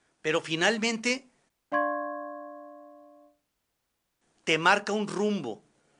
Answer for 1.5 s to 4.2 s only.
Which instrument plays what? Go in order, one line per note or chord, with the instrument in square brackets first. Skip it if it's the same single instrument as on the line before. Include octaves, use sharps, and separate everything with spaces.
[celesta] D4 D5 F5 C6 C#6 G#6